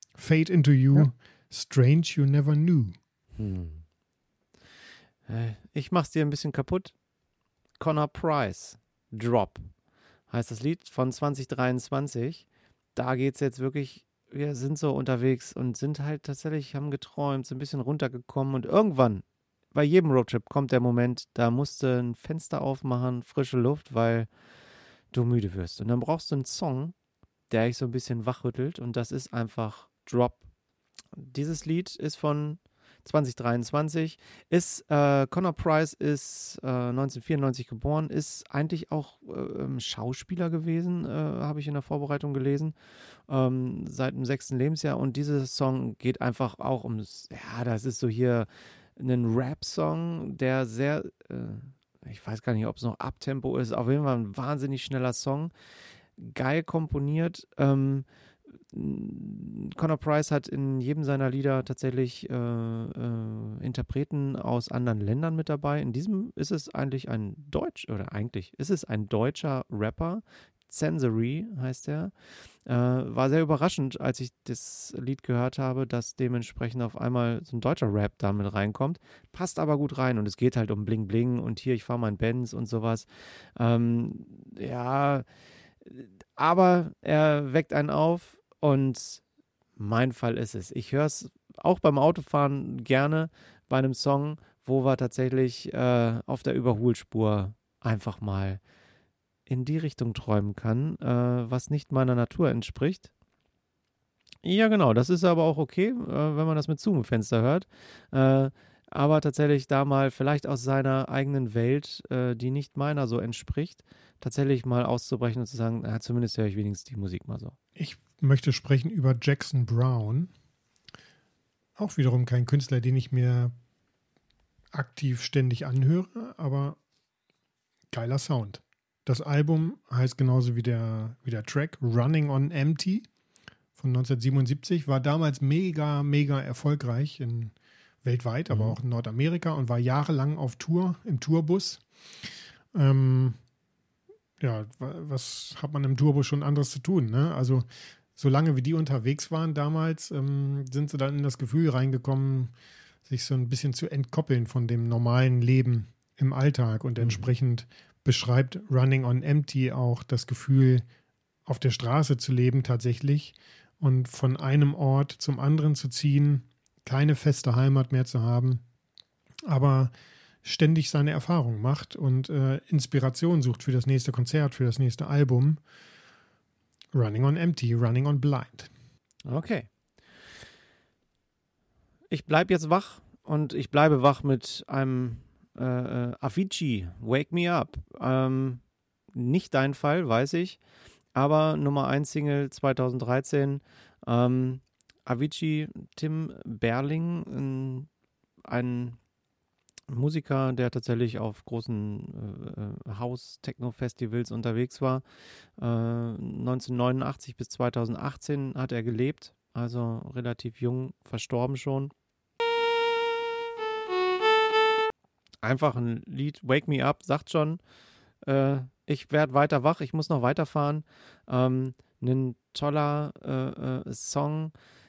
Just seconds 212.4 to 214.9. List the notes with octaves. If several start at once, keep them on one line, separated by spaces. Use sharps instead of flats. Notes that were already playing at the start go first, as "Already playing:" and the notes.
Already playing: A#4
A4
F#4
A4
A4